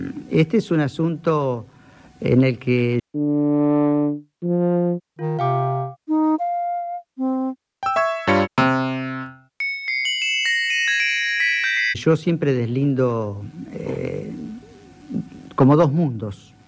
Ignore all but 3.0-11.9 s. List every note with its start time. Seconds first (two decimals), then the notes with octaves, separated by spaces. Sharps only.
3.15 D3
4.43 F3
5.19 D#3 F4
5.39 C3 F5 G5 D6
6.08 D#4
6.39 F5
7.18 C4
7.83 G5 E6
7.96 E5 C#6 E6 G#6
8.27 G2 G3 F4 C#5 C#7
8.58 C3
9.60 C#7
9.88 C7
10.05 F#7
10.22 E7
10.46 A#6
10.70 D#7
10.88 G#6
11.00 D7
11.40 B6
11.64 G6
11.77 C7